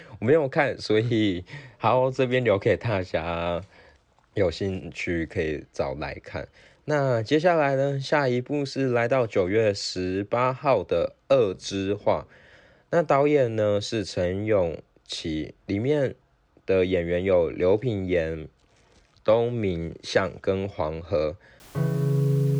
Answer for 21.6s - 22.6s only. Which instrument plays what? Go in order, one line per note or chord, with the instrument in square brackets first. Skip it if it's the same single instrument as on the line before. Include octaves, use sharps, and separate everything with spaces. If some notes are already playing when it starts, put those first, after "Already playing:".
[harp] C#3 E3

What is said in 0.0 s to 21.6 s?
我没有看，所以好，这边留给大家，有兴趣可以找来看。那接下来呢？下一部是来到九月十八号的《恶之画》，那导演呢是陈永琪，里面的演员有刘品言、东明相跟黄河。